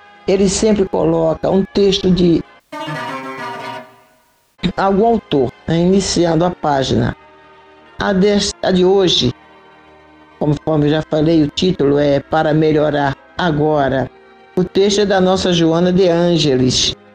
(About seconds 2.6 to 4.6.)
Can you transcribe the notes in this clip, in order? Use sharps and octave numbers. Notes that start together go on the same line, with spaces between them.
D4
D#4
D3 D4
A#2 A#3
C3 C4
C3 C4
A#2 A#3
A3
A#2 A#3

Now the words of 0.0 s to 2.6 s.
ele sempre coloca um texto de